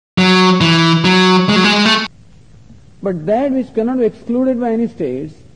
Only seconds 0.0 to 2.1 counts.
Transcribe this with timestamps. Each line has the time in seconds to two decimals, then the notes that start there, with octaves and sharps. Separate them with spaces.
0.18 F#3
0.61 E3
1.05 F#3
1.49 G#3
1.56 F#3
1.64 G#3
1.86 A3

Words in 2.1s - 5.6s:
But that which cannot be excluded by any states